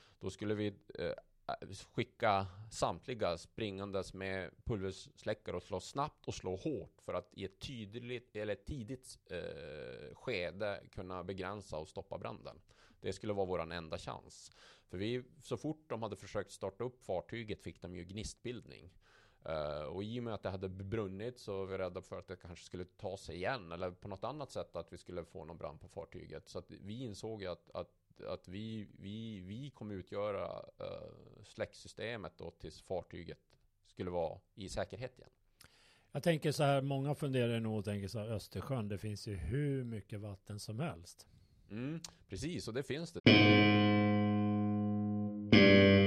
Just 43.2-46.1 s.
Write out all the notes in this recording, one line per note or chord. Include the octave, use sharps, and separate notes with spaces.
G#2
G2